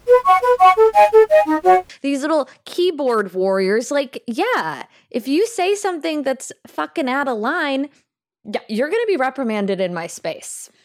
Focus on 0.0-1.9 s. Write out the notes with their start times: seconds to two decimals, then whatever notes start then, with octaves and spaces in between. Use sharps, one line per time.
0.07 B4
0.25 F#5 C#6
0.42 B4
0.60 F#5 C#6
0.76 A4
0.94 D#5 G#5
1.12 A4
1.29 D#5 G#5
1.46 D#4
1.63 F#4 C#5 F#5